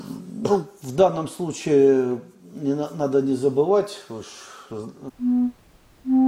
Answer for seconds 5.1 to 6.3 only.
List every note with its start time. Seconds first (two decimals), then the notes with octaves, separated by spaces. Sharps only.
5.20 B3
6.06 C4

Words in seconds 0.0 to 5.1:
Ну, в данном случае не на- надо не забывать, вы ж